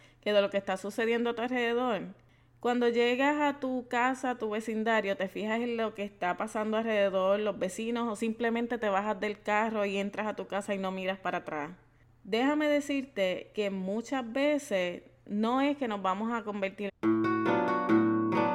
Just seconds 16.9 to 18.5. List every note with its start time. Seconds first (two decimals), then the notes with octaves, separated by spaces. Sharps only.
17.03 A2
17.24 F#4
17.45 F#3 B3 D4 F4
17.68 F#4
17.89 A2 F#4
18.32 F#3 B3 D4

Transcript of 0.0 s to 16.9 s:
que de lo que está sucediendo a tu alrededor. Cuando llegas a tu casa, a tu vecindario, te fijas en lo que está pasando alrededor, los vecinos, o simplemente te bajas del carro y entras a tu casa y no miras para atrás. Déjame decirte que muchas veces no es que nos vamos a convertir